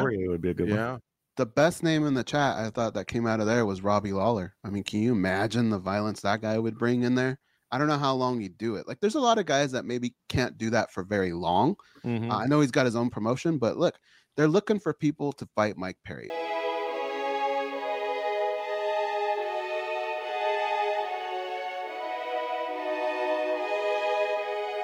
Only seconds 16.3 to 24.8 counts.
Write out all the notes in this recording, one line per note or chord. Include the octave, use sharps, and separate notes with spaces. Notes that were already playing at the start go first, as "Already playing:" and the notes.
Already playing: E4 G#4 B4 E5
C#4 G#4 C#5 G#5
G#4 B4 D#5
G#4 D#5 A5
F#4 A4 D#5
G#4 D#5 F#5 A5
F#4 A4 C#5 F#5
E4 B4 D#5 F#5
D#4 F#4 B4 D#5 A5
G#4 B4 D#5 G#5
G#4 D#5 F#5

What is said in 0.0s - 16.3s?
Poirier would be a good one. yeah. one. The best name in the chat I thought that came out of there was Robbie Lawler. I mean, can you imagine the violence that guy would bring in there? I don't know how long he'd do it. Like, there's a lot of guys that maybe can't do that for very long. Mm-hmm. Uh, I know he's got his own promotion, but look, they're looking for people to fight Mike Perry.